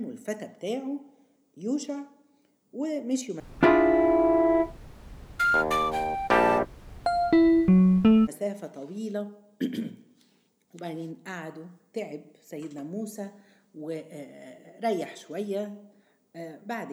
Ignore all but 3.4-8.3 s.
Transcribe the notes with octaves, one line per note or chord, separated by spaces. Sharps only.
D4 E4 F4 G#4
F6
D#2
D6
G5
A#1 G3 G4 A5
F5
E4
F#3
A3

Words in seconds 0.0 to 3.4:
والفتى بتاعه يوشع ومشيوا